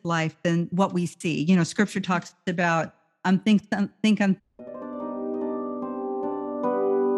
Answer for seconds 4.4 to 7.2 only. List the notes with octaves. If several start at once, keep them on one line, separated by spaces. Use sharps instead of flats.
B2 D#5
D5
C5
D4 D5
D5
G3 D#4 D#5
D#5
B2 D4 D5
G3 C4 C5
B2 D4 D5
G3 B3 B4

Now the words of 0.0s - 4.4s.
life than what we see. You know, scripture talks about um, think, think on